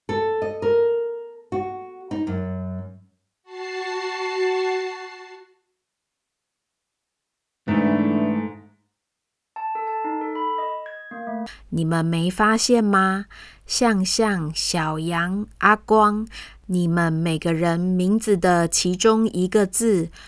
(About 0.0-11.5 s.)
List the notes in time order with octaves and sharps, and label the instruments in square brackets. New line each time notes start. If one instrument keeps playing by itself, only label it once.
[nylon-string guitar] A4
D#5
A#4
F#4
D#4
F#2
[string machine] F#4 A5 C7
[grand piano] G#2 [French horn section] D3 E3 [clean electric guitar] A3
[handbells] A5
A4
A5
D#4
A4
B5
D#5
G#6
A#3
A3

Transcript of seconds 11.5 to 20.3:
你们没发现吗？向向、小杨、阿光，你们每个人名字的其中一个字